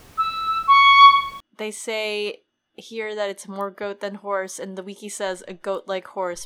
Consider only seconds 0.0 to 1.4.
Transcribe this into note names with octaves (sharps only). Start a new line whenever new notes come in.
E6
C#6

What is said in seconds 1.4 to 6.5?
They say here that it's more goat than horse, and the wiki says a goat like horse,